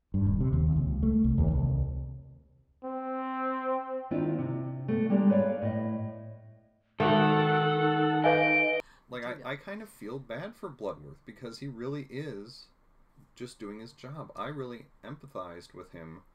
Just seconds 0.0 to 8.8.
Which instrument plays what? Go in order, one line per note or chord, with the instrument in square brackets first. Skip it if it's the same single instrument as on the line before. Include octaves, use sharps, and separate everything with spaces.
[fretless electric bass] G2
D#1
C3
D#2
C#2
A3
C2
D#2
C2
[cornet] C4
[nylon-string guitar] D#3 A#3 C4 D4 E4 F4
C3
A3 B3
G3 G#3 A#3 D4 F4 G4
B4 C#5 D5 F5
A2 D#5
[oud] D#3 [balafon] G#3 F#4 [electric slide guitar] A4 [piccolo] F#5
[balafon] B4 F5 G#5 [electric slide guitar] D#5 [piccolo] D7